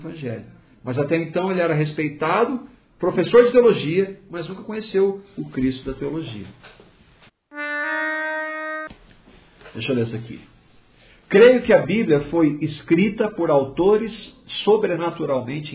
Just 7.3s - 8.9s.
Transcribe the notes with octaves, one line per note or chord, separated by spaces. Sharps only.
D4
D#4